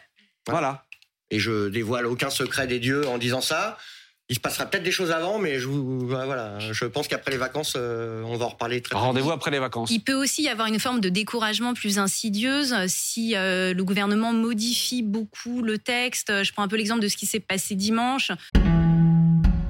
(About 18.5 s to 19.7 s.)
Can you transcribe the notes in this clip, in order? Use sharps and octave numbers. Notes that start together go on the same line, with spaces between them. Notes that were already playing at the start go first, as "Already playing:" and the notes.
F#3
E3
F#3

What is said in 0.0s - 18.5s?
Voilà. Et je dévoile aucun secret des dieux en disant ça. Il se passera peut-être des choses avant, mais je voilà, je pense qu'après les vacances, euh, on va en reparler très. Rendez-vous après les vacances. Il peut aussi y avoir une forme de découragement plus insidieuse si euh, le gouvernement modifie beaucoup le texte. Je prends un peu l'exemple de ce qui s'est passé dimanche